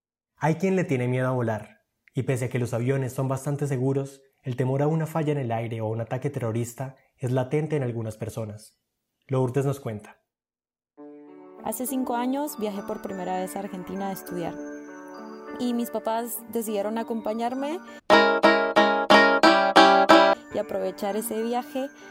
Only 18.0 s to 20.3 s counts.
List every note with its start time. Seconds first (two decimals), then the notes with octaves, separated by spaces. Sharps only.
18.10 G#3 C#4 E4 A#4
18.43 G#3 C#4 E4 A#4
18.76 G#3 C#4 E4 A#4
19.10 G#3 C#4 E4 A#4
19.43 G3 C#4 E4 G4
19.76 G3 C#4 E4 G4
20.09 G3 C#4 E4 G4